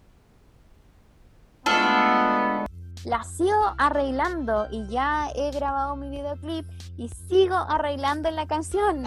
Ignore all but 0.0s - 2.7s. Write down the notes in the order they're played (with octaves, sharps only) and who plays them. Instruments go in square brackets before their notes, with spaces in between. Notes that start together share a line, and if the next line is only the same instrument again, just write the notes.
[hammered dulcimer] D3 G#3 A3 [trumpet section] B3 [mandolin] D4 F4 A4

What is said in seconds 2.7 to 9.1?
la sigo arreglando y ya he grabado mi videoclip y sigo arreglando la canción.